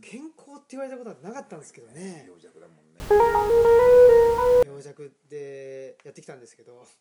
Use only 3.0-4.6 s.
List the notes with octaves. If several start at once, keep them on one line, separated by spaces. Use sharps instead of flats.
G#4
A#4
G#4
A#4
A#4
B4
A#4
B4